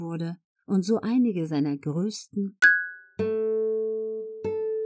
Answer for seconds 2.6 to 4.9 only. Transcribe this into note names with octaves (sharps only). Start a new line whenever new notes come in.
F#6 G#6
A3
A4